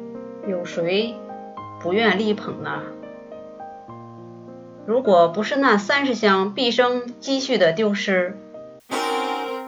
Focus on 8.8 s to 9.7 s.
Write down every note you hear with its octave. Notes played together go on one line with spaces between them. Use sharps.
C4 C#4 D#4 F#4 A#4